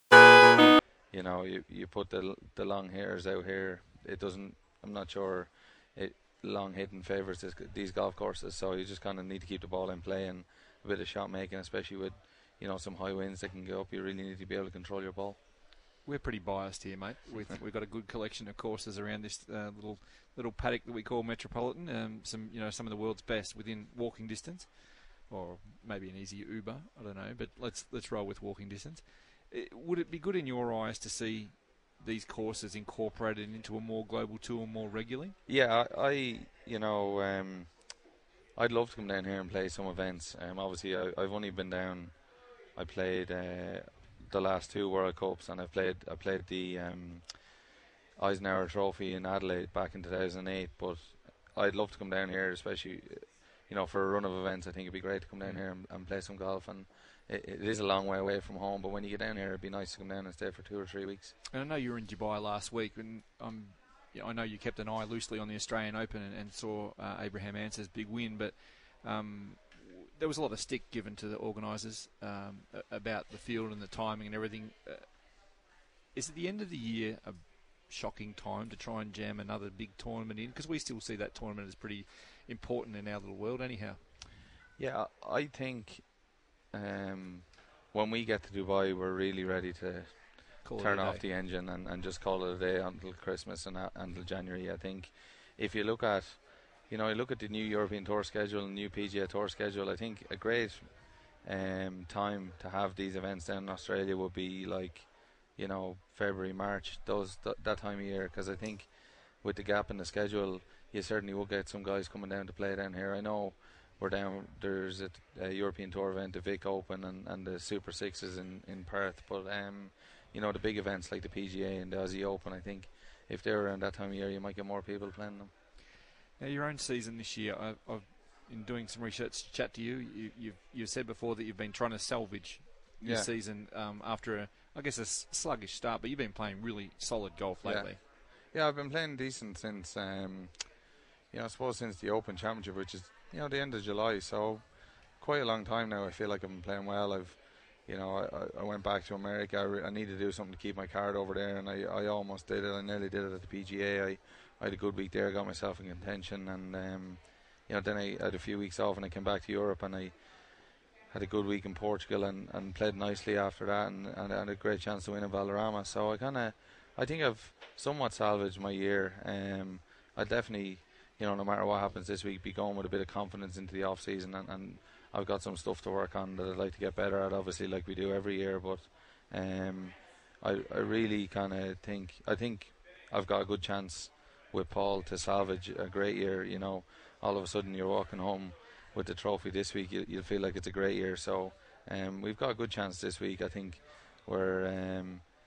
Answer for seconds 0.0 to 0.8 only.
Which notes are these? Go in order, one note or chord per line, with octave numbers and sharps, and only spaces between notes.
A#2 G#4 B4
A#2
B3 D#4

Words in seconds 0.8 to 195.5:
you know, you you put the the long hairs out here. It doesn't. I'm not sure. It long hitting favours this, these golf courses. So you just kind of need to keep the ball in play and a bit of shot making, especially with you know some high winds that can go up. You really need to be able to control your ball. We're pretty biased here, mate. We think we've got a good collection of courses around this uh, little little paddock that we call Metropolitan. Um, some you know some of the world's best within walking distance, or maybe an easy Uber. I don't know, but let's let's roll with walking distance. Uh, would it be good in your eyes to see these courses incorporated into a more global tour more regularly? Yeah, I, I you know, um, I'd love to come down here and play some events. Um, obviously, I, I've only been down. I played uh, the last two World Cups, and I played I played the um, Eisenhower Trophy in Adelaide back in 2008. But I'd love to come down here, especially you know for a run of events. I think it'd be great to come down here and, and play some golf. And it, it is a long way away from home, but when you get down here, it'd be nice to come down and stay for two or three weeks. And I know you were in Dubai last week, and um, I know you kept an eye loosely on the Australian Open and, and saw uh, Abraham Ancer's big win, but um, there was a lot of stick given to the organisers um, about the field and the timing and everything. Uh, is it the end of the year a shocking time to try and jam another big tournament in? Because we still see that tournament as pretty important in our little world, anyhow. Yeah, I think um, when we get to Dubai, we're really ready to Call turn off the engine and, and just call it a day until Christmas and a- until January. I think if you look at, you know, you look at the new European Tour schedule and new PGA Tour schedule. I think a great um, time to have these events down in Australia would be like, you know, February, March, those th- that time of year. Because I think with the gap in the schedule, you certainly will get some guys coming down to play down here. I know we're down. There's a, a European Tour event, the Vic Open, and, and the Super Sixes in in Perth. But um, you know the big events like the PGA and the Aussie Open. I think if they're around that time of year, you might get more people playing them. Now, your own season this year, I, I've in doing some research, chat to you, you you've you've said before that you've been trying to salvage your Yeah. season um, after a, I guess, a sluggish start, but you've been playing really solid golf lately. Yeah. yeah, I've been playing decent since, um, you know, I suppose since the Open Championship, which is you know the end of July. So quite a long time now. I feel like I've been playing well. I've, you know, I, I- went back to America. I, re- I need to do something to keep my card over there, and I, I almost did it. I nearly did it at the PGA. I, I had a good week there, got myself in contention, and um, you know, then I had a few weeks off, and I came back to Europe, and I had a good week in Portugal, and, and played nicely after that, and, and had a great chance to win in Valderrama. So I kind of, I think I've somewhat salvaged my year. Um, I definitely, you know, no matter what happens this week, be going with a bit of confidence into the off season, and, and I've got some stuff to work on that I'd like to get better at. Obviously, like we do every year, but um, I I really kind of think I think I've got a good chance with Paul to salvage a great year. You know, all of a sudden you're walking home with the trophy this week, you, you'll feel like it's a great year. So um, we've got a good chance this week. I think we're um,